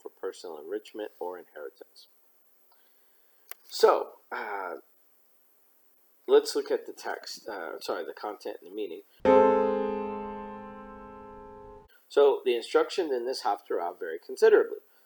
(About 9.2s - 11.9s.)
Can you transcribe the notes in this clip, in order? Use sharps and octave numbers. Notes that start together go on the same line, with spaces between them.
G#3 C4 A4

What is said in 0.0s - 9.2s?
for personal enrichment or inheritance. So, uh, let's look at the text, uh, sorry, the content and the meaning.